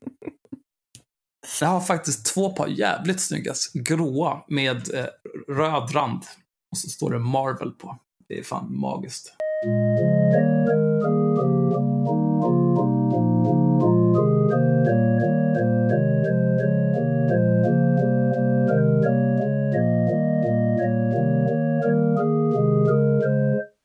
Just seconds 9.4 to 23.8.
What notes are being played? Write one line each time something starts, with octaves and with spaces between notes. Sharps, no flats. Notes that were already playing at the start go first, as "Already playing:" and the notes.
Already playing: D#5
A#2 G#3
C#3 F3 G#3
D#3 G3 A#3 C#5
D#3 G#3 A#4
D#3 G3 A#3 G#4
C#3 F3 A#3 G4
C#3 G3 A#3
D#3 G3 A#3 D#4
C#3 F3 A#3 F4
C3 G3 A#3 D#4
A#2 F3 A#3
C#3 F3 A#3
A#2 F3 G#3 F4
C3 D#3 G#3 G#4
C3 D#3 A#3 C5
A#2 G3 A#3 C#5
D#3 G3 A#3 C#5
A#2 G3 A#3 C5
C3 D#3 G#3 C#5
C3 F3 G#3 C5
C#3 F3 G#3 C#5
C3 D#3 A#3
A#2 F3 G#3 C5
C#3 F3 A#3
C3 G3 A#3
C3 G3 A#3
C3 D#3 G#3 A#4
C3 G3 A#3 C#5
C#3 G#3
A#2 F3 A#3 D#5
D#3 G3 A#3
A#2 G3 A#3
A#2 G3 A#3 C#5
C3 D#3 G3 A#3
D#3 A#3
D#3 G3 A#3 A#4
D#3 A#3 G#4
C3 D#3 G#3
C#3 G#3 A#4
C#3 G#3 C5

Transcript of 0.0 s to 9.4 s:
Jag har faktiskt två par jävligt snygga gråa med eh, röd rand. Och så står det Marvel på. Det är fan magiskt.